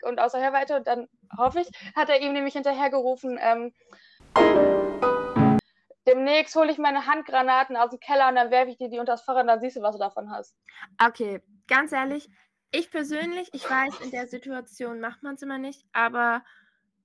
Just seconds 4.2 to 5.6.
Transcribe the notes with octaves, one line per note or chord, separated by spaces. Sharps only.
D#4 E4 G#4 A#4 D#5 C6
G3 D4
B4 D#6
C#2 A2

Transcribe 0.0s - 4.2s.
und außer Hörweite. Und dann hoffe ich, hat er ihm nämlich hinterhergerufen, ähm,